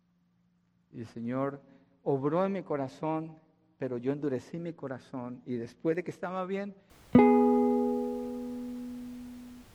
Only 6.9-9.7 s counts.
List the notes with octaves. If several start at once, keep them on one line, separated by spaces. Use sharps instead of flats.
B3 G#4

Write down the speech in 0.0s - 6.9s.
Y el Señor obró en mi corazón, pero yo endurecí mi corazón. Y después de que estaba bien,